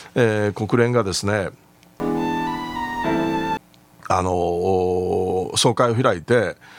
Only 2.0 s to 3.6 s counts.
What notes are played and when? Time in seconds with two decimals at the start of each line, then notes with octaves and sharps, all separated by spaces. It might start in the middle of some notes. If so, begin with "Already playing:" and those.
Already playing: E3 G#3 B3 D4
2.18 A5
2.47 B5
2.75 A#5
3.04 G2 E3 A3 C4 E4 A5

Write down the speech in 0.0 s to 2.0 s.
えー、国連がですね